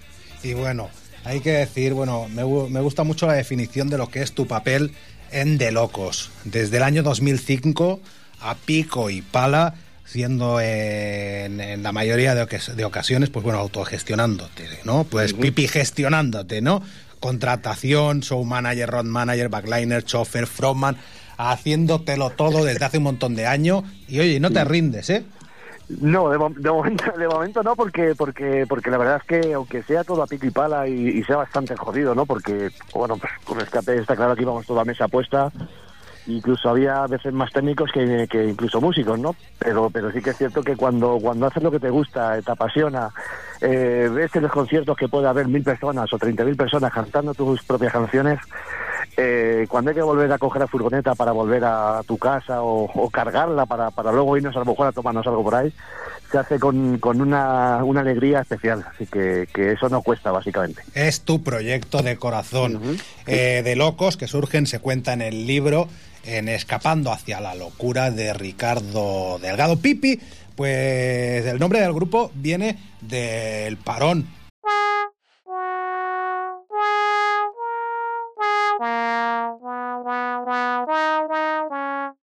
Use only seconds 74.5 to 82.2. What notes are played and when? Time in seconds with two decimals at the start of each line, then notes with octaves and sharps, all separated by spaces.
74.66 G#4
75.48 F#4
76.73 G#4
77.56 A#4
78.39 G#4
78.80 A#3
79.63 B3
80.04 B3
80.46 B3
80.87 D#4
81.28 D#4
81.70 C#4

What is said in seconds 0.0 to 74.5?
Y bueno, hay que decir, bueno, me, me gusta mucho la definición de lo que es tu papel en De Locos. Desde el año 2005 a pico y pala, siendo en, en la mayoría de ocasiones, pues bueno, autogestionándote, ¿no? Pues pipi gestionándote, ¿no? Contratación, show manager, road manager, backliner, chofer, frontman, haciéndotelo todo desde hace un montón de años. Y oye, no te rindes, ¿eh? No, de, mo- de momento, de momento no, porque, porque, porque la verdad es que aunque sea todo a pico y pala y, y sea bastante jodido, ¿no? Porque, bueno, pues con escape está claro que íbamos toda mesa puesta, incluso había a veces más técnicos que, que incluso músicos, ¿no? Pero, pero sí que es cierto que cuando, cuando haces lo que te gusta, te apasiona, eh, ves en los conciertos que puede haber mil personas o treinta mil personas cantando tus propias canciones, eh, cuando hay que volver a coger la furgoneta para volver a tu casa o, o cargarla para, para luego irnos a lo mejor a tomarnos algo por ahí, se hace con, con una, una alegría especial. Así que, que eso no cuesta, básicamente. es tu proyecto de corazón eh, de locos que surgen, se cuenta en el libro, en Escapando hacia la locura de Ricardo Delgado Pipi. Pues el nombre del grupo viene del parón